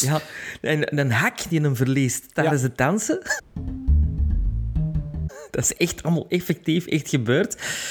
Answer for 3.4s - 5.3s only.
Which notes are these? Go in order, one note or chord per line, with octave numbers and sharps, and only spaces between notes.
F2
C4
D2
G#1
D2
F#1
A1
D#3
D3
D#2